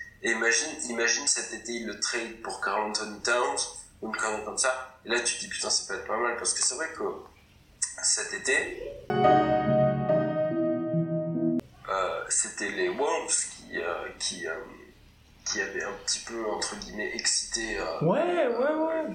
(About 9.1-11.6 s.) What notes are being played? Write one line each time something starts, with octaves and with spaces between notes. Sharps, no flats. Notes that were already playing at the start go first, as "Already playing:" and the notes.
Already playing: C#2 C#3 F#3 A3 F#4 G#4 F#5
C#2 D#4 D#5
C#3 F#3 A3
E3 D#4 D#5
B3 E4
E3
B3 E4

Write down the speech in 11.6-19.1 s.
euh, c'était les Wolves qui euh, qui euh, qui avaient un petit peu entre guillemets excité Ouais, ouais, ouais.